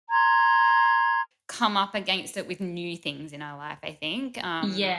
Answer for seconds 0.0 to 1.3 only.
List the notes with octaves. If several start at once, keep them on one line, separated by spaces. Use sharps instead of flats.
A#5 C6 G#6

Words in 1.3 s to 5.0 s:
come up against it with new things in our life, I think. Um, yeah.